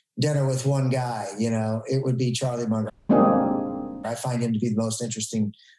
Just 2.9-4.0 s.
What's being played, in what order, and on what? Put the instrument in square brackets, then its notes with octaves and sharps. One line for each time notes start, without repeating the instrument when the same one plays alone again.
[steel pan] G3 G#3 A#3 C4 D4 G#4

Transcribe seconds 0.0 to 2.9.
dinner with one guy, you know, it would be Charlie Munger.